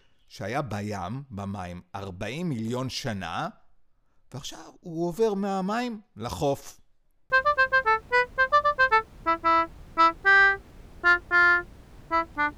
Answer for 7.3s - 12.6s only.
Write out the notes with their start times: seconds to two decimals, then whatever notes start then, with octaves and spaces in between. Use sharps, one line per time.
7.33 C5
7.45 D5
7.58 C5
7.73 C5
7.86 A4
8.13 B4
8.38 C5
8.53 D5
8.65 D5
8.79 C5
8.92 A4
9.27 E4
9.45 E4
9.98 E4
10.26 G4
11.05 F4
11.32 F4
12.12 E4
12.38 D4